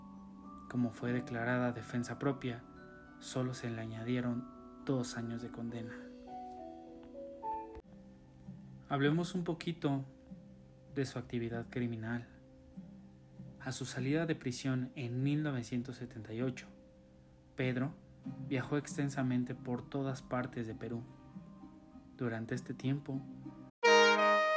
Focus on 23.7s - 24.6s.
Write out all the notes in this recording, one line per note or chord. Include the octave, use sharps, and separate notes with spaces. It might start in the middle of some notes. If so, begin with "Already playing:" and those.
G#3 D#4 A#4
D#5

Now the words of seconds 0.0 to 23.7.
Como fue declarada defensa propia, solo se le añadieron dos años de condena. Hablemos un poquito de su actividad criminal. A su salida de prisión en 1978, Pedro viajó extensamente por todas partes de Perú. Durante este tiempo,